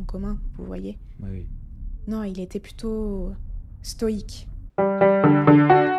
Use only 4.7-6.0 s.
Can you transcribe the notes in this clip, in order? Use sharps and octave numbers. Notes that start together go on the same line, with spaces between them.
G3
G3
D3
D3
F#4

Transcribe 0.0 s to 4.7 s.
commun, vous voyez. Oui, oui. Non, il était plutôt stoïque.